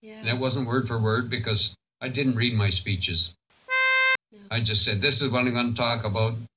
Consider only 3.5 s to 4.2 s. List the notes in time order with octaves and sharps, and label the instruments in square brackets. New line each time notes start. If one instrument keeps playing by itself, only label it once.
[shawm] C5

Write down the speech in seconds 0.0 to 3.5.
And it wasn't word for word because I didn't read my speeches.